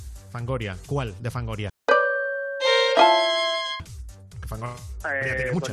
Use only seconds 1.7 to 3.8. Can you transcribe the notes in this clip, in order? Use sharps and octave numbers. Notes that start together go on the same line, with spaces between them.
B4 C#5 D5 G6
A#4 C5
E4 F4 E5 A5 C6 G#6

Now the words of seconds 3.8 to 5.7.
Eh, tiene pues muchas.